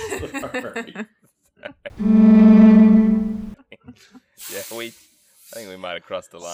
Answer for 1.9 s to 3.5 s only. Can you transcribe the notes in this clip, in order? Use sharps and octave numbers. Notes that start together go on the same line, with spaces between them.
G3 A3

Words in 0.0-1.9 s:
Sorry.